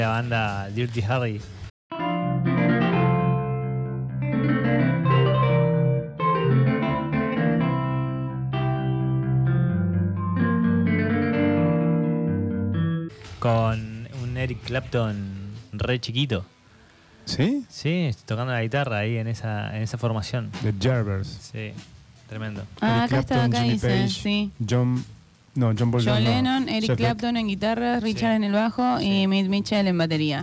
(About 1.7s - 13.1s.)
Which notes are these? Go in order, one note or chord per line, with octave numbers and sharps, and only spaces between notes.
E4
F3 D4 F4
C2
F3 C4 E4
A#3 D4
F3 A#3
E4 G4
C2 F4 A4
C2
C2
C2
C2
C2
D4
C2 A3 C4
D4
A3 C4
C2
A#3 D4
E3 C4 E4
C3 C5
G4 A#4
C2 D5
C5
A#4 D5
E3
C3
D2
E3 A4 C5
G4 A#4
C3
A3 C4
D2 A3 C4
C4 E4
D2
D2 A3 C4
C4
E3 A#3 D4
C2 C4 E4
C2
C2
C2
C2 E4 G4
C2
C2
C2
F3
G2
G2
F3
C4
F3 A#3
G2 A#3
D3 A3
A3
D3 A#3
A#3
G2 A#3 D4
E3
E3
E3
G2
G2
E3